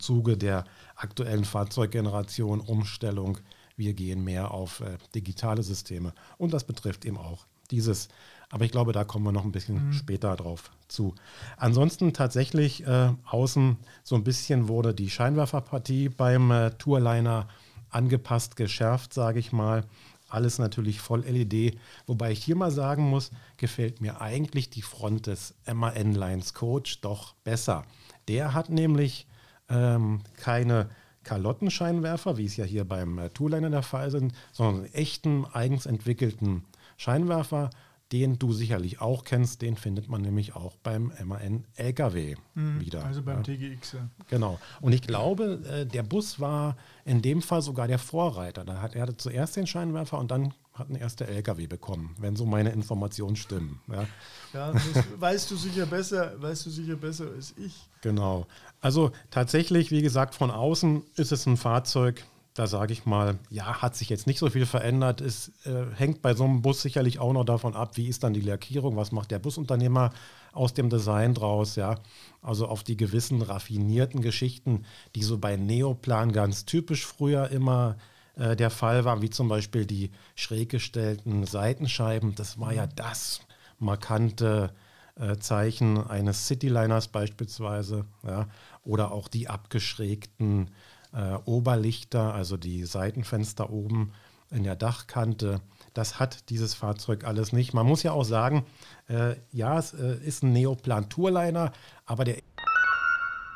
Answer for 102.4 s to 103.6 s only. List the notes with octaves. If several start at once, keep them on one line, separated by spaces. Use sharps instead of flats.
A#5
E6
F#6
C#6
F6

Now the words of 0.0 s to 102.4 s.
Zuge der aktuellen Fahrzeuggeneration Umstellung, wir gehen mehr auf äh, digitale Systeme. Und das betrifft eben auch dieses. Aber ich glaube, da kommen wir noch ein bisschen mhm. später drauf zu. Ansonsten tatsächlich äh, außen so ein bisschen wurde die Scheinwerferpartie beim äh, Tourliner angepasst, geschärft, sage ich mal. Alles natürlich voll LED. Wobei ich hier mal sagen muss, gefällt mir eigentlich die Front des MAN Lines Coach doch besser. Der hat nämlich ähm, keine Kalottenscheinwerfer, wie es ja hier beim äh, Tourliner der Fall sind, sondern einen echten, eigens entwickelten Scheinwerfer den du sicherlich auch kennst, den findet man nämlich auch beim MAN LKW mhm, wieder. Also beim ja. TGX. Ja. Genau. Und ich glaube, äh, der Bus war in dem Fall sogar der Vorreiter. Da hat, er hatte zuerst den Scheinwerfer und dann hat ein erster LKW bekommen, wenn so meine Informationen stimmen. Ja, ja das weißt du sicher besser, weißt du sicher besser als ich. Genau. Also tatsächlich, wie gesagt, von außen ist es ein Fahrzeug, da sage ich mal, ja, hat sich jetzt nicht so viel verändert. Es äh, hängt bei so einem Bus sicherlich auch noch davon ab, wie ist dann die Lackierung, was macht der Busunternehmer aus dem Design draus, ja. Also auf die gewissen raffinierten Geschichten, die so bei Neoplan ganz typisch früher immer äh, der Fall waren, wie zum Beispiel die schräg gestellten Seitenscheiben. Das war ja das markante äh, Zeichen eines Cityliners beispielsweise, ja. Oder auch die abgeschrägten äh, Oberlichter, also die Seitenfenster oben in der Dachkante. Das hat dieses Fahrzeug alles nicht. Man muss ja auch sagen, äh, ja, es äh, ist ein Neoplan Tourliner, aber der